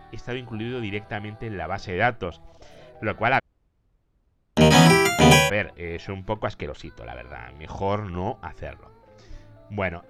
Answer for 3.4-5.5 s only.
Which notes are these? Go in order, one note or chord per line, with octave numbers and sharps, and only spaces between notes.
D#2 D#3
E3 B3 C#4 D#4
E4 G4
F5
D#2 C#3 B3
B4 C#5 G5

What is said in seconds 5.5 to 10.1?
ver, es un poco asquerosito, la verdad. Mejor no hacerlo. Bueno,